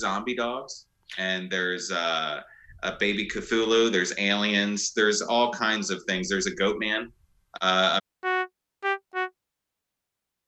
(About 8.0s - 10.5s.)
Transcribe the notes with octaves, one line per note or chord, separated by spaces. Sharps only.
F#4
G4
F#4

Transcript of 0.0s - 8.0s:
zombie dogs and there's uh, a baby Cthulhu. There's aliens. There's all kinds of things. There's a goat man, uh,